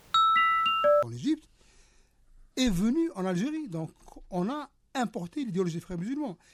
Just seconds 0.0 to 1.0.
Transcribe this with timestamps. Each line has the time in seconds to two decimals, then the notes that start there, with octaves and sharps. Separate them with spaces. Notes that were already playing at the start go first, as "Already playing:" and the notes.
0.14 E6
0.36 B6 F7
0.66 F7
0.84 D5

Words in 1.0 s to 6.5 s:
en Égypte, est venu en Algérie. Donc, on a importé l'idéologie des frères musulmans.